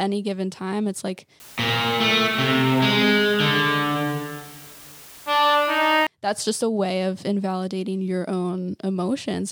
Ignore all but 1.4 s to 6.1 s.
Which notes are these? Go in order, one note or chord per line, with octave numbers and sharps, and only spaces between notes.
A#2
A3
C3
G#3
D3
D4
D#4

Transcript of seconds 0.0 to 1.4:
any given time. It's like